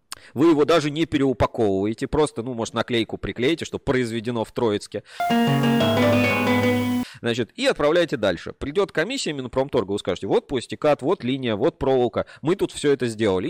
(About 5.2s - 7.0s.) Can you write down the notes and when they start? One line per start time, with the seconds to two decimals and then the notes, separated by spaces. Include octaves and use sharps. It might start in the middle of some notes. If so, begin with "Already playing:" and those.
Already playing: F5
5.30 A#3
5.47 C#3
5.63 A#3
5.80 G#2 E5
5.97 B3
6.02 D5
6.12 B3
6.24 C#5
6.30 G#2
6.47 B3
6.63 B3